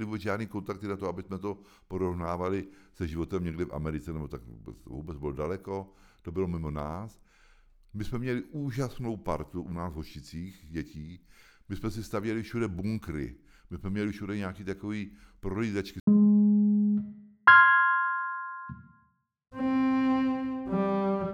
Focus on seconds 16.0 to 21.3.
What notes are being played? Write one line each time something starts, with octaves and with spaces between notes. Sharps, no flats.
G#3
C6 F6 G#6
C4
G3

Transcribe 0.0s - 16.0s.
vůbec žádný kontakty na to, aby jsme to porovnávali se životem někde v Americe, nebo tak vůbec, vůbec bylo daleko, to bylo mimo nás. My jsme měli úžasnou partu u nás v Hošicích dětí, my jsme si stavěli všude bunkry, my jsme měli všude nějaký takový prolízačky,